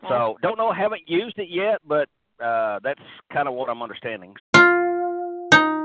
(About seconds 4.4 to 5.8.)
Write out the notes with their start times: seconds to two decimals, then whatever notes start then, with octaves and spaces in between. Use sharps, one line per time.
4.54 F4
5.52 D#4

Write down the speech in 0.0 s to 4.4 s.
So don't know, haven't used it yet, but uh, that's kind of what I'm understanding.